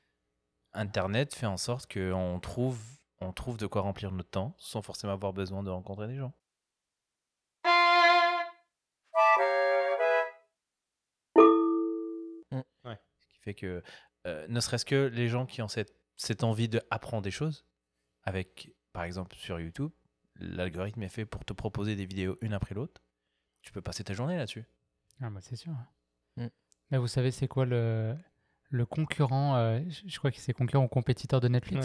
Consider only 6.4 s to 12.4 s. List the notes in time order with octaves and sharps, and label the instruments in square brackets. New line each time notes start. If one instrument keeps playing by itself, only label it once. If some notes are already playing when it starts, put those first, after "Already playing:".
[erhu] F4
[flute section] E5 A5 B5 D6
G4 C#5 F5 A#5
G#4 B4 E5 B5
[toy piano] E4 A4 D6